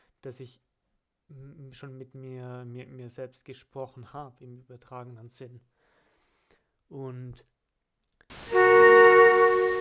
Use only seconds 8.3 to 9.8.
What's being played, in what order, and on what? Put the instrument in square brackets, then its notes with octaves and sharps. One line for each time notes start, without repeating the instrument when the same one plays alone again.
[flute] F#4 [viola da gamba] A#4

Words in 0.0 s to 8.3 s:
dass ich schon mit mir, mir, mir selbst gesprochen habe im übertragenen Sinn. Und